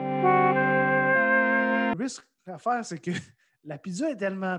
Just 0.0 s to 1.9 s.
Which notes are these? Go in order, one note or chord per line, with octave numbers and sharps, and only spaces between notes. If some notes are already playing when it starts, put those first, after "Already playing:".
Already playing: D3 G3 C4
F#4
C5
A3 C4 F4 A#4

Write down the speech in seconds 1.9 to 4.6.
risque à faire, c'est que la pizza est tellement